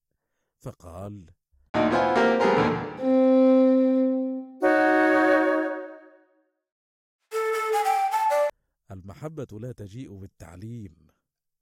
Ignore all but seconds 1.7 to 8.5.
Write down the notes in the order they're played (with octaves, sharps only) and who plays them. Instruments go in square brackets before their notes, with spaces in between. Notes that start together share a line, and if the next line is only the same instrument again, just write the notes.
[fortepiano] D2 A#2 D#4 F#4
B3 E4 F4 C5 F#5 G#5
A#3 C4 G4 A#4 C5
G3 A3 B3 G#4 A#4 C5
D#2 A#2 D3
[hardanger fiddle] C4
[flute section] D#4 F#4 C#5
[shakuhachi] A4
A4
G#5
G5
A5
D5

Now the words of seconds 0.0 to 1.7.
فقال